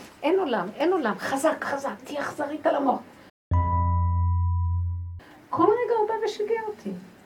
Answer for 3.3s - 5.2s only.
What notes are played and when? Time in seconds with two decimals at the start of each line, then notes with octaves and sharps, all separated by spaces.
3.51 F2 B5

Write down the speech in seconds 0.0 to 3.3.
אין עולם, אין עולם, חזק, חזק, תהיי אכזרית על המוח.